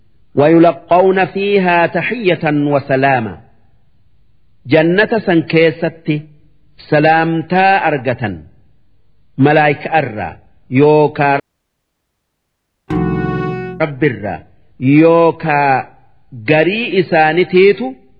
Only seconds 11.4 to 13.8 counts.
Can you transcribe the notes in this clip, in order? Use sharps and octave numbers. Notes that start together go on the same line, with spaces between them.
C2 D3 D#3 F3 A3 F#4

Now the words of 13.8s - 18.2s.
rabbirraa yookaa garii isaanitiitu